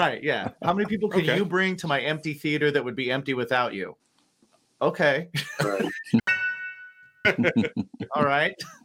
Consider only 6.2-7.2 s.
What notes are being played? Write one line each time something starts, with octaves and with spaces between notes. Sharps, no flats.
F#6 A#6 C#7 E7